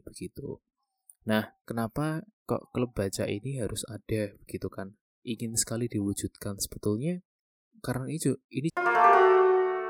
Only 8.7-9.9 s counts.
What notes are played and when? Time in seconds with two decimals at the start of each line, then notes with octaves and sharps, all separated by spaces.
8.77 F4
8.86 A#3
8.95 A3
9.04 G4
9.13 F#4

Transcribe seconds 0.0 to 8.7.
begitu. Nah, kenapa kok klub baca ini harus ada begitu kan? Ingin sekali diwujudkan sebetulnya karena ini, ini